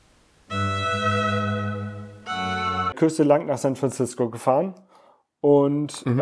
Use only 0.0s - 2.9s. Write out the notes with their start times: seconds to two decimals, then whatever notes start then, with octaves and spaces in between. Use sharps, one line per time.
0.50 G2 B4 E5
0.89 G#2
2.27 F#2 A3 F#5 E6